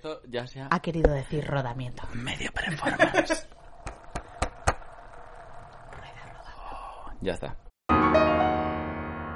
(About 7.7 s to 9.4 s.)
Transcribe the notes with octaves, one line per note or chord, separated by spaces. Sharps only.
F1 D#2 D#3 F#3 D#6
C#6
D#5
F5
F#5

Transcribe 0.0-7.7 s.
esto ya sea Ha querido decir rodamiento. medio performance. ya está,